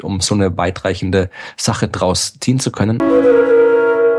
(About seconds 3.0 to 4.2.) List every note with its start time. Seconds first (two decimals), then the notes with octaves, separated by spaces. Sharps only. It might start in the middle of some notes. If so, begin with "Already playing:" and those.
Already playing: C#4 E4
3.09 B4
3.22 B4
3.30 A#4
3.44 B4
3.50 A#4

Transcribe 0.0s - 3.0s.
um so eine weitreichende Sache draus ziehen zu können.